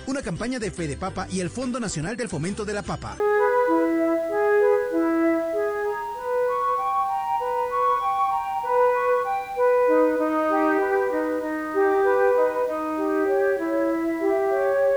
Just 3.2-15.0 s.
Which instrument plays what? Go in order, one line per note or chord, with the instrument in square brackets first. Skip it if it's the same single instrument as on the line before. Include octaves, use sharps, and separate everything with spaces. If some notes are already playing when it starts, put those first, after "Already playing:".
Already playing: [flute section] G#4
B4
E4
E5
G#4
B4
E4
E5
G#4
A#5
B4
C#6
G5
A#5
B4
C#6
G5
A#5
B4
C#6
G5
B4
D#4
D#4
G4
B4
D#4
D#4
G4
B4
D#4
D#4
G4
C#5
E4
E5
G4
C#5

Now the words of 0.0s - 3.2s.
Una campaña de Fede Papa y el Fondo Nacional del Fomento de la Papa.